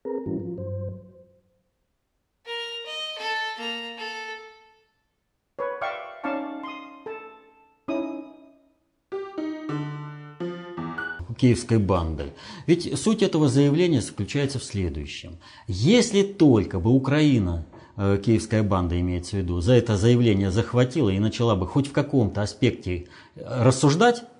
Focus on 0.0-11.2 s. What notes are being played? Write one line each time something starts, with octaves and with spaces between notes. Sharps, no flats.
C4 G#4 A#4 B4 A#5
G#2 E3 G3 C#4 E4 F#4
F3 F#3 F4
G2 F#3 C5
A#4 A#5
D#5
A4 A5
A#3 A#5
A4
B4 C#5
D5 E5 F5 G5 C#6
C#4 D#4 D5 F5 A5 C#6
C6 D#6
A4 A5
C#4 D#4 E4 D#6
G4
D#4
D3
F3
E2
F#6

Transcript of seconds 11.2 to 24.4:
киевской бандой. Ведь суть этого заявления заключается в следующем. Если только бы Украина киевская банда имеется в виду, за это заявление захватила и начала бы хоть в каком-то аспекте рассуждать